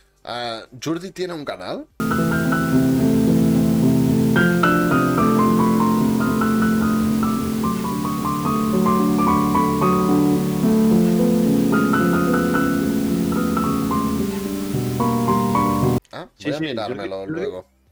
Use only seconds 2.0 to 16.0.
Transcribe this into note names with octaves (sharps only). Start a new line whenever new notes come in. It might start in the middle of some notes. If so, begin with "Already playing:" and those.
Already playing: C3 E3 A3 C4 D#6 F6
E6 F#6
E3
F6 G6
C4
E6 F#6
C3
A3
E3
C4
C3
A3
F3 F6 G6
D4 E6 F#6
C3 D#6 F6
A3 D6 E6
C6 D6
F3
B5 C#6
D4
A#5 C6
C3
D#6 F6
A3
E6 F#6
F3
E6 F#6
D4 D#6 F6
C3
D6 E6
A3
F#3 C6 D6
B5 C#6
D3
C#6 D#6
D3
C6 D6
A3 C#6 D#6
F#3
C6 D6
D3
D6
D3 B5 C#6
A3 B5 C#6
F#3 C#6 D#6
D3
D3
A3
F3
B3
C#3
G#3 D#6 F6
E6 F#6
F3
D#6 F6
B3
E6 F#6
C#3 E6 F#6
G#3
F3
E6
B3 D#6 F6
E6
C#3 C#6 D#6
G#3 C6 D6
G3
D4
B2
A#3 B5 C#6
G3 A#5 C6
D4 B5 C#6
B2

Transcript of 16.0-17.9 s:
Ah, Sí, voy a sí, mirármelo Jordi- luego.